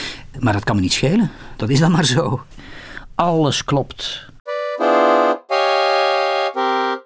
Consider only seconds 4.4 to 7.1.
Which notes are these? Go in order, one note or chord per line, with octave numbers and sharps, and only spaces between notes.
B4 D5
B3 D4 E4 F4 G#4 C5
G4 C#5 D#5 F5 G#5
C4 G4 A#4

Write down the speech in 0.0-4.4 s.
Maar dat kan me niet schelen. Dat is dan maar zo. Alles klopt.